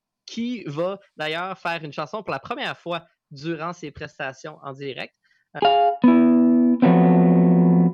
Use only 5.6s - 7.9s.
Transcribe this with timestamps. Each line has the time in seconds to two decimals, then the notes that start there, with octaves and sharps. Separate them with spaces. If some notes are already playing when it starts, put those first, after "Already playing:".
5.62 G#4 F5
6.04 B3 E4
6.82 F3 F#3 A3 B3 C4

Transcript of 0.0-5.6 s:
qui va d'ailleurs faire une chanson pour la première fois durant ses prestations en direct.